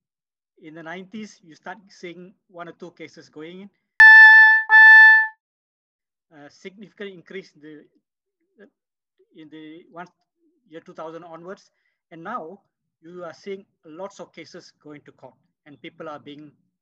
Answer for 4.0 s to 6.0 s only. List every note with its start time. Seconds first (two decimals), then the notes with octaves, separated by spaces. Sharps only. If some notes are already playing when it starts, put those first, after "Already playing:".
Already playing: A5
4.71 A5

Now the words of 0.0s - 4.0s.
In the 90s, you start seeing one or two cases going in,